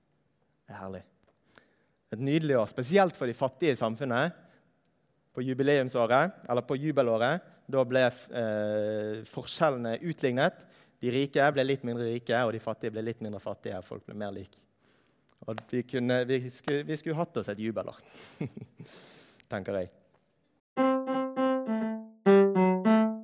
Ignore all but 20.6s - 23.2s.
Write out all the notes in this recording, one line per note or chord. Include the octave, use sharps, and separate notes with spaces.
C4
C4
C4
A3
G3
F#3
A3